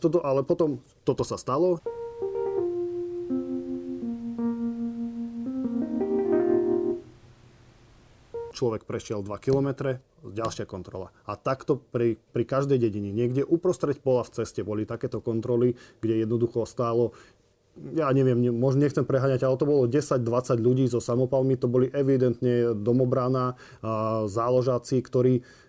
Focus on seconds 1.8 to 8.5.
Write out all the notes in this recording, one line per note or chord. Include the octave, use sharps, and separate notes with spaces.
A#4
G4
A#4
G4
F4
C4
A#3
A#3
C4
A#3
D#4
G4
G4
F4
D#4
F4
A#4